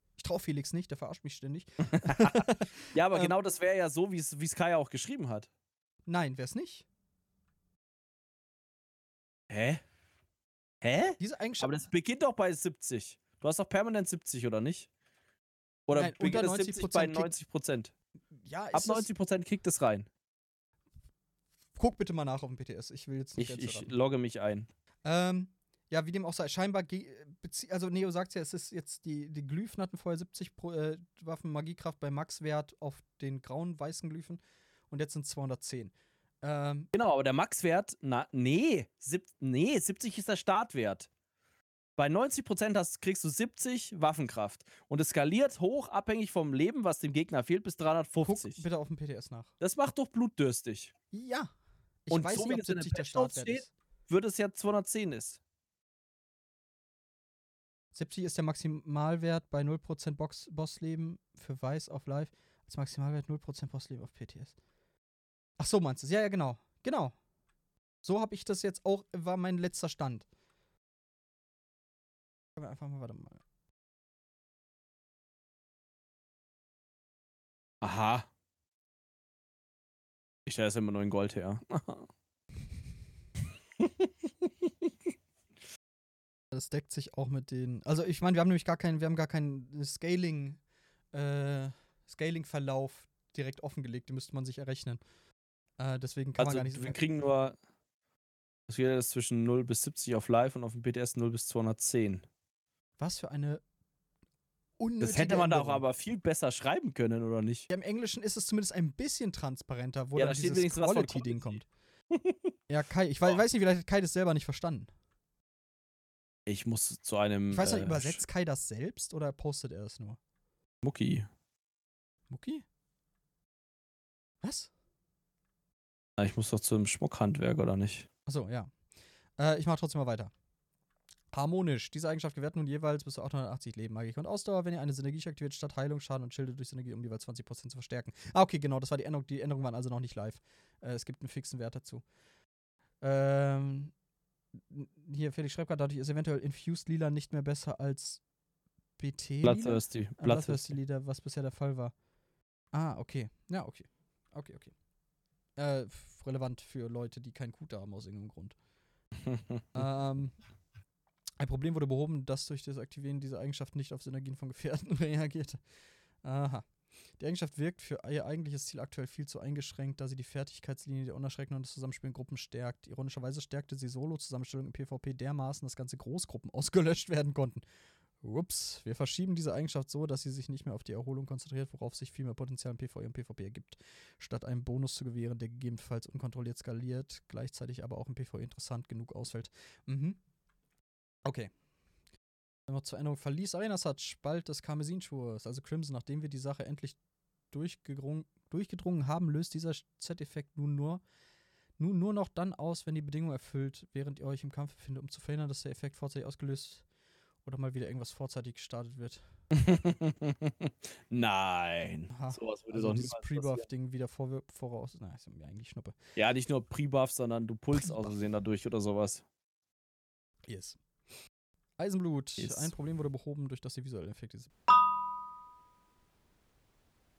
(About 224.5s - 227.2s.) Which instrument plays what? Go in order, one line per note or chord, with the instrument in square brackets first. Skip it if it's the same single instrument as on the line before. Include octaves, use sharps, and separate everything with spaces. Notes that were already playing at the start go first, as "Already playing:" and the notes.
[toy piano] B5 D#6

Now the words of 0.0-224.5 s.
Ich traue Felix nicht, der verarscht mich ständig. ja, aber ähm, genau das wäre ja so, wie es Kai auch geschrieben hat. Nein, wäre es nicht. Hä? Hä? Diese Eigenschaft. Aber das beginnt doch bei 70. Du hast doch permanent 70, oder nicht? Oder Nein, beginnt unter 90 70 bei 90 Prozent? Ja, Ab 90 Prozent kickt es rein. Guck bitte mal nach auf dem PTS. Ich will jetzt nicht Ich, ich logge mich ein. Ähm, ja, wie dem auch sei, scheinbar, also Neo sagt ja, es ist jetzt die, die Glyphen hatten vorher 70 Pro, äh, Waffen Magiekraft bei Maxwert auf den grauen, weißen Glyphen und jetzt sind es 210. Ähm, genau, aber der Maxwert, na, nee, sieb, nee, 70 ist der Startwert. Bei 90% hast, kriegst du 70 Waffenkraft. Und es skaliert hoch, abhängig vom Leben, was dem Gegner fehlt, bis 350. Guck bitte auf dem PTS nach. Das macht doch blutdürstig. Ja. Ich und weiß so nicht, ob 70 der Startwert steht, ist. Würde es ja 210 ist. 70 ist der Maximalwert bei 0% Box Bossleben für Weiß auf Live. Als Maximalwert 0% Bossleben auf PTS. Ach so, meinst du? Ja, ja, genau. Genau. So habe ich das jetzt auch, war mein letzter Stand. Einfach mal, warte mal. Aha. Ich stelle das immer nur in Gold her. das deckt sich auch mit den. Also ich meine, wir haben nämlich gar keinen, wir haben gar keinen Scaling, äh, Scaling-Verlauf direkt offengelegt, den müsste man sich errechnen. Äh, deswegen kann also, man gar nicht so. Wir kriegen nur. Was wäre das zwischen 0 bis 70 auf Live und auf dem BTS 0 bis 210. Was für eine unnötige Das hätte man da auch aber viel besser schreiben können, oder nicht? Ja, Im Englischen ist es zumindest ein bisschen transparenter, wo ja, dann da dieses Quality-Ding kommt. ja, Kai, ich weiß, weiß nicht, vielleicht hat Kai das selber nicht verstanden. Ich muss zu einem. Ich weiß nicht, äh, übersetzt Kai das selbst oder postet er es nur? Mucki. Mucki? Was? Na, ich muss doch zu einem Schmuckhandwerk, oder nicht? Achso, ja. Äh, ich mach trotzdem mal weiter. Harmonisch. Diese Eigenschaft gewährt nun jeweils bis zu 880 Leben, Magik und Ausdauer, wenn ihr eine Synergie aktiviert, statt Heilung, Schaden und Schilde durch Synergie um jeweils 20% zu verstärken. Ah, okay, genau, das war die Änderung. Die Änderungen waren also noch nicht live. Äh, es gibt einen fixen Wert dazu. Ähm, hier, Felix schreibt gerade, dadurch ist eventuell Infused Lila nicht mehr besser als BT. Bloodthirsty. Ah, Bloodthirsty Lila, was bisher der Fall war. Ah, okay. Ja, okay. Okay, okay. Äh, relevant für Leute, die keinen Kuta haben aus irgendeinem Grund. ähm, ein Problem wurde behoben, das durch das Aktivieren dieser Eigenschaft nicht auf Synergien von Gefährten reagierte. Aha. Die Eigenschaft wirkt für ihr eigentliches Ziel aktuell viel zu eingeschränkt, da sie die Fertigkeitslinie der Unerschreckenden und das Zusammenspiel stärkt. Ironischerweise stärkte sie Solo-Zusammenstellung im PvP dermaßen, dass ganze Großgruppen ausgelöscht werden konnten. Ups, wir verschieben diese Eigenschaft so, dass sie sich nicht mehr auf die Erholung konzentriert, worauf sich viel mehr Potenzial im PvE und PvP ergibt. Statt einen Bonus zu gewähren, der gegebenenfalls unkontrolliert skaliert, gleichzeitig aber auch im PvE interessant genug ausfällt. Mhm. Okay. Noch zur Änderung verließ Arena Such bald des Karmesin-Schwurs, also Crimson. Nachdem wir die Sache endlich durchgedrungen, haben, löst dieser Z-Effekt nun nur, nun nur noch dann aus, wenn die Bedingung erfüllt, während ihr euch im Kampf befindet, um zu verhindern, dass der Effekt vorzeitig ausgelöst oder mal wieder irgendwas vorzeitig gestartet wird. Nein. Aha. Sowas würde also doch dieses Pre-Buff-Ding wieder vor, voraus. Na, ist mir eigentlich Schnuppe. Ja, nicht nur Pre-Buff, sondern du pulst aus Versehen dadurch oder sowas. Yes. Eisenblut. Yes. Ein Problem wurde behoben, durch das die visuelle Effekte ist.